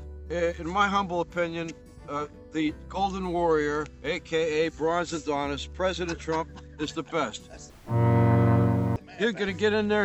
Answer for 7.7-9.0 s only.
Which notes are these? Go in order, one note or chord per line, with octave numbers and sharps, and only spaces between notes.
F#2 A#2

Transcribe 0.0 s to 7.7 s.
Uh, in my humble opinion, uh, the Golden Warrior, aka Bronze Adonis, President Trump, is the best.